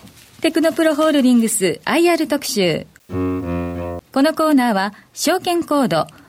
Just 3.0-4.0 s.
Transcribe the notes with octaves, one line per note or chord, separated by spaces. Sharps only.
F#2
F2